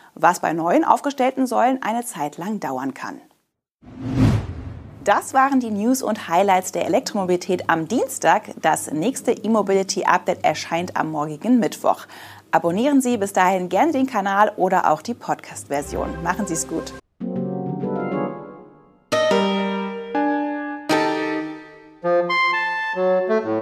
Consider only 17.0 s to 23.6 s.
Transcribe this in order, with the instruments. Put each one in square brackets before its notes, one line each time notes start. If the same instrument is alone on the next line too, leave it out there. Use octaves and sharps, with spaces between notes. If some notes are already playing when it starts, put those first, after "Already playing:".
[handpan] F#3 A#3 C4
C#3 F#3 A#3 G4
D3 D#3
G3 B3 D#4 A4 B4
F4 F5
D#3 B3 D4 G#4 C#5
[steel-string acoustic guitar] A4 D#5
[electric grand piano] G3 [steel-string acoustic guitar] A#4
[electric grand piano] D4 G#5
[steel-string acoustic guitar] D#3 G4 A5 [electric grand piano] D#4 A4
[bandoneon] F3
C6
A5
F#3
A3
A2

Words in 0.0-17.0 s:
was bei neuen aufgestellten Säulen eine Zeit lang dauern kann. Das waren die News und Highlights der Elektromobilität am Dienstag. Das nächste E-Mobility Update erscheint am morgigen Mittwoch. Abonnieren Sie bis dahin gerne den Kanal oder auch die Podcast-Version. Machen Sie es gut.